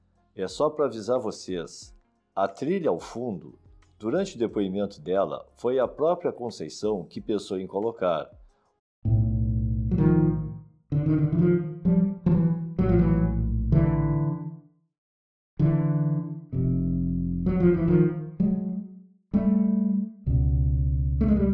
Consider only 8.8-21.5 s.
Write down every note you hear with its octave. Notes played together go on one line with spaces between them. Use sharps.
B1 A2
F#3
D#3 F3
D3
D#3
D3
E3
D#3 F3
F3 G3
F3
E3 F#3
A#1 A2 F#3
F3
E3 F#3
D3 E3
D3 E3
F1 F2 C3
F#3
F3
E3
D#3 F3
F#3 G#3
G3 A3
C#2 B2
A3
G#3
G3